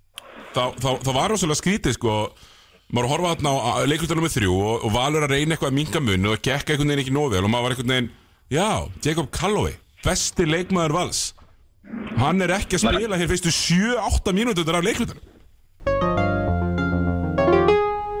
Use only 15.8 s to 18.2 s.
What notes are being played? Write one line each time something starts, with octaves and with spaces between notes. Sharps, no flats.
G1 C#5
F3 D#5
G2 F5
G1
F2
F3
C#3 F5
F2
F2
D#3
C3 C#5
F4
F2 G4
G#4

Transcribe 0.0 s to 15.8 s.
þá, þá, þá var rosalega skrítið sko. Maður að horfa þarna á leiklutunum með þrjú og, og valur að reyna eitthvað að minga munn og gekk einhvern veginn ekki nóg vel og maður var einhvern veginn já, Jacob Calloway, besti leikmaður vals. Hann er ekki að spila hér fyrstu 7-8 mínútur af leiklutunum.